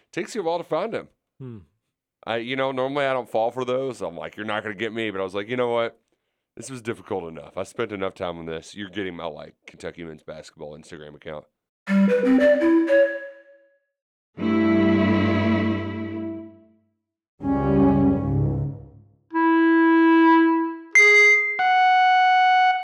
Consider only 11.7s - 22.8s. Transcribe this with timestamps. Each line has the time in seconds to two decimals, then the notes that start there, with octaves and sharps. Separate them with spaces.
11.88 G3
12.09 B4
12.25 C4
12.40 D5
12.60 E4
12.88 C#5
14.37 G2 A3 E4
17.43 C#2 F#2 G3 C#4
18.14 C#2 G#2
19.33 E4
20.95 G#4 C7
21.59 F#5